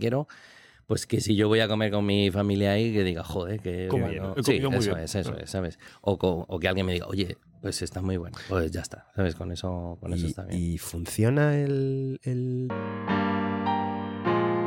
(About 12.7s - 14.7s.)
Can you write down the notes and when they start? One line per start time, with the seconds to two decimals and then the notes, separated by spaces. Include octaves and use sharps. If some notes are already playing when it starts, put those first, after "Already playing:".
Already playing: G#2 G3 A#3 A#4 C#5
13.08 G2 G3 A#3
13.66 G5 A#5
14.25 A#2 F3 G#3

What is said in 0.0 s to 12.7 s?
quiero, pues que si yo voy a comer con mi familia ahí, que diga, joder, que Como bueno. bien, he Sí, comido muy eso bien. es, eso es, ¿sabes? O, que alguien me diga, oye, pues está muy bueno. Pues ya está, ¿sabes? Con eso, con eso y, está bien. ¿Y funciona el, el